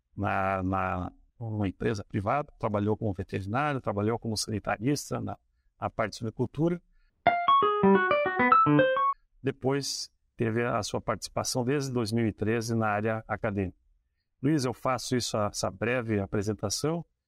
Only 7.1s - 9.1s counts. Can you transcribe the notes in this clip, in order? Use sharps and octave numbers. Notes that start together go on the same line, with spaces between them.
F5
C#6
G#4
G3
F#4
D5
F#4
B3
E6
D3
C5
C#6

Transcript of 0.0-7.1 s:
na, na uma empresa privada, trabalhou como veterinário, trabalhou como sanitarista na, na parte de suinocultura.